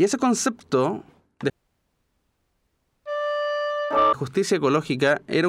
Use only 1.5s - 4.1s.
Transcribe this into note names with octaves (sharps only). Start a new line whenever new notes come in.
D5
C#4 D#4 A4 D6